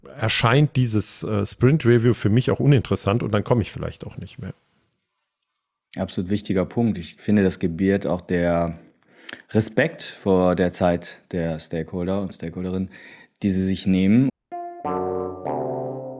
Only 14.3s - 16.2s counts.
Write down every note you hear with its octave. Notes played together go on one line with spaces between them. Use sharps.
F4
F#2 D3
D2 C3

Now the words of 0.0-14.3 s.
erscheint dieses äh, Sprint Review für mich auch uninteressant und dann komme ich vielleicht auch nicht mehr. Absolut wichtiger Punkt. Ich finde, das gebiert auch der Respekt vor der Zeit der Stakeholder und Stakeholderinnen, die sie sich nehmen.